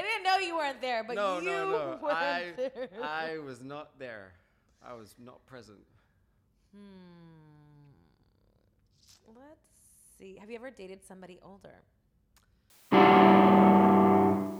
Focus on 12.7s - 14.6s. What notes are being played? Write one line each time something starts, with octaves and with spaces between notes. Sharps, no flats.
G2 G3 D4 E4 F#4